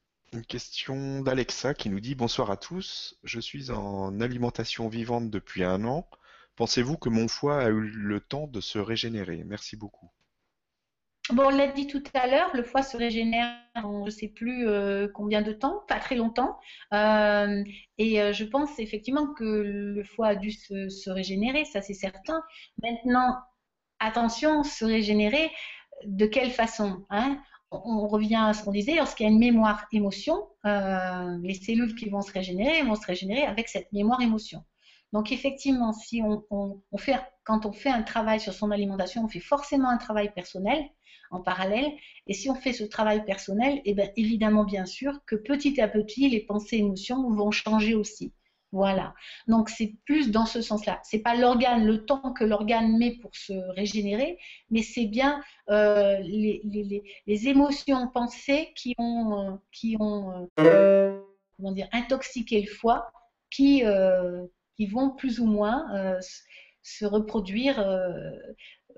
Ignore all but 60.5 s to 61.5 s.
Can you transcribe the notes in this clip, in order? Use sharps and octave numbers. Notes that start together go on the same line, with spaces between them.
D#3
E3
G3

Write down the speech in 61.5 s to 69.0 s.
comment dire, intoxiqué le foie, qui, euh, qui vont plus ou moins euh, se reproduire euh,